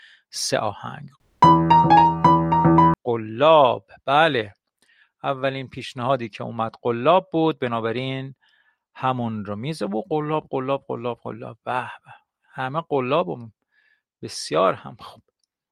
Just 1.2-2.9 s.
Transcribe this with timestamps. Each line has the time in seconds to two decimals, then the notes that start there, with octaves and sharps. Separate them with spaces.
1.42 E2 B5
1.70 A#5
1.84 E2
1.90 G#5
1.97 A#5
2.24 E2 B5
2.52 A#5
2.65 E2
2.78 B5